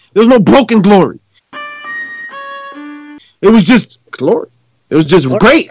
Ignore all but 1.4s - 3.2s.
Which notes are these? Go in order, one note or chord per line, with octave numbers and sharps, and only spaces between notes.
D5
A#6
C#5
D4